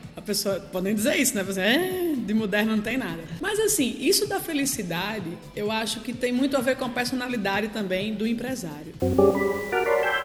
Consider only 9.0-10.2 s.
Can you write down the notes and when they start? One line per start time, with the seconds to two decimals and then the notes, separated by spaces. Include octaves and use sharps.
9.02 F#2 C4 F#4
9.18 G3 C#4 G4 G#4 D5
9.35 B5
9.72 F#4 A#4 F#5 A5 D6 F6
9.86 A#4 C#5 D5 A5 B5 C6
10.03 G5 G#5 B5 C6 E6 G6